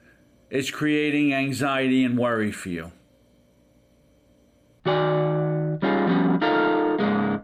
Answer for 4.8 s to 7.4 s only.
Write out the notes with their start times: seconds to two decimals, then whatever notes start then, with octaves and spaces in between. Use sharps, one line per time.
4.86 D#3 F#4 D5 G#5
5.82 G3 C#4 D#4 F4 G4 G#4
6.06 F3 G3 B3 C#4 F#4
6.41 D#4 F4 A4 A#4 D#5 F5
6.99 G#2 C#3 G#3 A#3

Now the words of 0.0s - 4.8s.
is creating anxiety and worry for you.